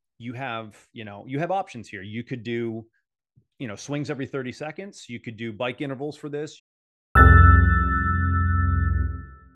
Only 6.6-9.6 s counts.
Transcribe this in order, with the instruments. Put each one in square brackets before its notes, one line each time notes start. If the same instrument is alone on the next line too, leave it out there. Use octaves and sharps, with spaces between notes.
[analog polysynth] C2 F2 [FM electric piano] E6 F#6 A6